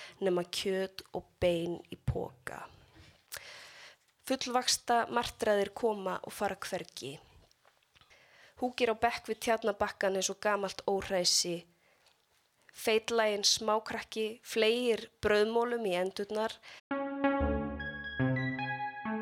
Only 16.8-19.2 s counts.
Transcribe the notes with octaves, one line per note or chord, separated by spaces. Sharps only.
C#4
C#4
D2
G#6
G#6
C3
B6
G#5
A3